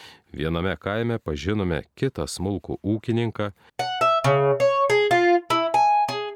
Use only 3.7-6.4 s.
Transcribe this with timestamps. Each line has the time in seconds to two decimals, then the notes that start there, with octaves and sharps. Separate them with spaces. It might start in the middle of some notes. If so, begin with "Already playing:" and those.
3.79 F#5
4.01 E5
4.24 C#3
4.60 C#5
4.90 G#4
5.11 F4
5.50 E4
5.74 G#5
6.09 G#4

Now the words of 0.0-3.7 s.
Viename kaime pažinome kitą smulkų ūkininką,